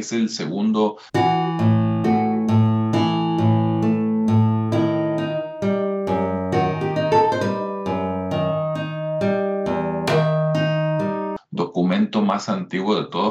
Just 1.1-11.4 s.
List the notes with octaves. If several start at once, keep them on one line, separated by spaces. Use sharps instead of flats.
E3 F#4
A2
A3 F#4
A2
E3 E4
A2
A3
A2
D#3 E4
D#4
G3
F#2
D#3 F#4
G4
D#4
A4
C5
G3 B4
F#2
D#3
D#4
G3
E2
D#3 E5
D#4
G3